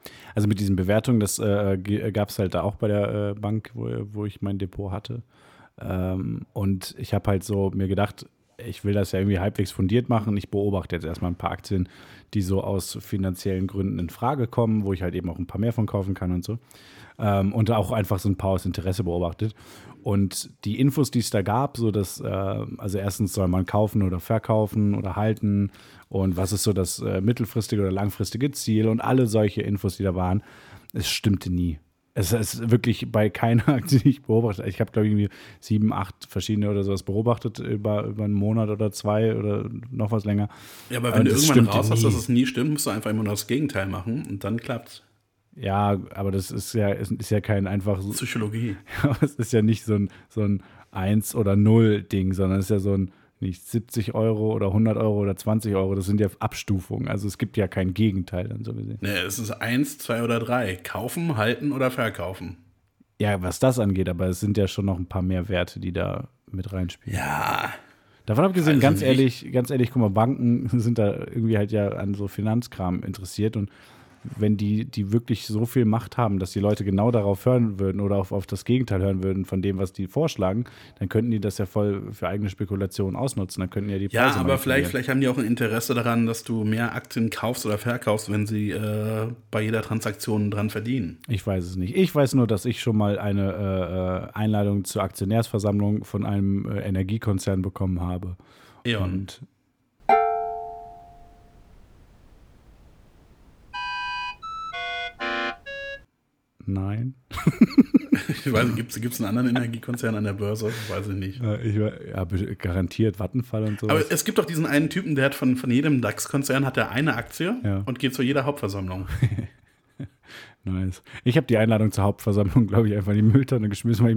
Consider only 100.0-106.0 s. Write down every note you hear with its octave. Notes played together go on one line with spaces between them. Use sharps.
A4 F5 G5
G#5 B5 G6
E6
B4 F5 C#6
A#3 C4 F4 A#4 B4 D5
C#5